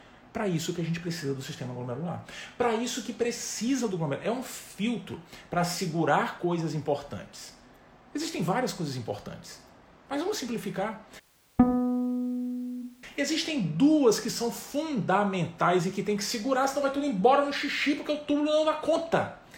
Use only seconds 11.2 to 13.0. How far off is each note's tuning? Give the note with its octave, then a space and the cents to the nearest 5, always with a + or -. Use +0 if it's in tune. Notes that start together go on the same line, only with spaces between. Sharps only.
B3 +5